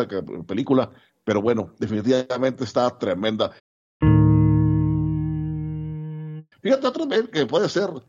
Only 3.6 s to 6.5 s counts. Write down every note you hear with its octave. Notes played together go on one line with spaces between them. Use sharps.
D1 A2 D#3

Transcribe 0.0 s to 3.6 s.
era la película, pero bueno, definitivamente está tremenda.